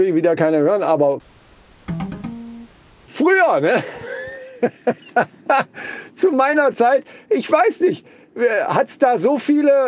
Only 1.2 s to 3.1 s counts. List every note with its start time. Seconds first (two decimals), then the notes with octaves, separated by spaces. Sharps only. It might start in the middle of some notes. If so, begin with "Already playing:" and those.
1.88 E3
2.00 G3
2.12 G#3
2.24 A#3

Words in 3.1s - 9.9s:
früher, ne? zu meiner Zeit, ich weiß nicht, hat es da so viele